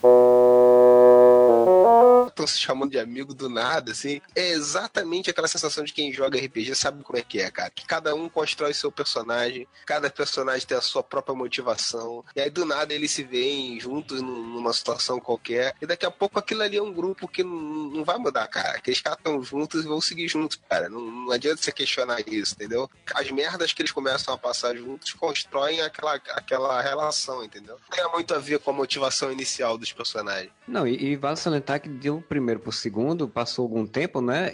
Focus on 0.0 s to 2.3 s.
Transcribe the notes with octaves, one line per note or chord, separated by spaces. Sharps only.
B2
A#2
F#3
A#3
B3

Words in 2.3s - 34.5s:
estão se chamando de amigo do nada, assim. É exatamente aquela sensação de quem joga RPG sabe como é que é, cara. Que cada um constrói seu personagem, cada personagem tem a sua própria motivação, e aí do nada eles se veem juntos num- numa situação qualquer, e daqui a pouco aquilo ali é um grupo que não, vai mudar, cara. Aqueles caras estão juntos e vão seguir juntos, cara. Não, não adianta você questionar isso, entendeu? As merdas que eles começam a passar juntos constroem aquela, aquela relação, entendeu? Não tem muito a ver com a motivação inicial dos personagens. Não, e, e vale salientar que deu o primeiro pro segundo, passou algum tempo, né?